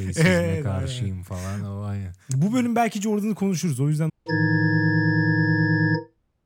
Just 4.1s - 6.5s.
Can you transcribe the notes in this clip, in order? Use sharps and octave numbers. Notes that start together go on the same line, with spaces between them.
A2 D#3 E3 D#4 G#6 A6